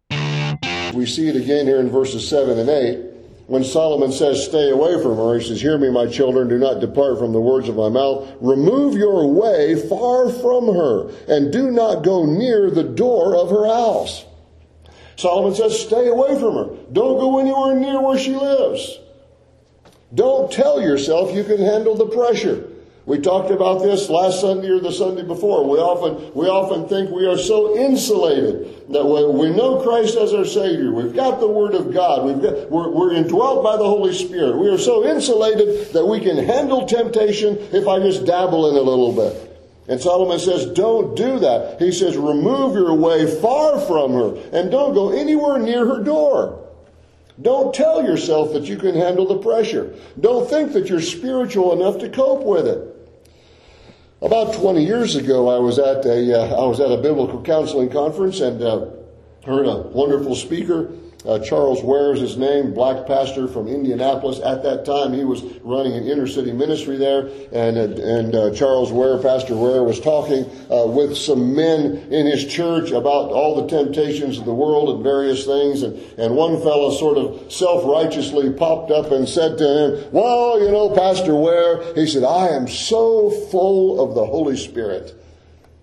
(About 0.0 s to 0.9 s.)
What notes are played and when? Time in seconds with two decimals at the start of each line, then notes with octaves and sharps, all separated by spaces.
0.11 D2 D3
0.63 F3 C4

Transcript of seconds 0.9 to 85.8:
We see it again here in verses 7 and 8. When Solomon says, Stay away from her, he says, Hear me, my children, do not depart from the words of my mouth. Remove your way far from her, and do not go near the door of her house. Solomon says, Stay away from her. Don't go anywhere near where she lives. Don't tell yourself you can handle the pressure. We talked about this last Sunday or the Sunday before. We often, we often think we are so insulated that we know Christ as our Savior. We've got the Word of God. We've got, we're, we're indwelt by the Holy Spirit. We are so insulated that we can handle temptation if I just dabble in a little bit. And Solomon says, don't do that. He says, remove your way far from her and don't go anywhere near her door. Don't tell yourself that you can handle the pressure. Don't think that you're spiritual enough to cope with it. About 20 years ago, I was at a, uh, I was at a biblical counseling conference and uh, Heard a wonderful speaker uh, Charles Ware is his name, black pastor from Indianapolis. At that time, he was running an inner city ministry there, and and uh, Charles Ware, Pastor Ware, was talking uh, with some men in his church about all the temptations of the world and various things, and and one fellow sort of self righteously popped up and said to him, "Well, you know, Pastor Ware," he said, "I am so full of the Holy Spirit."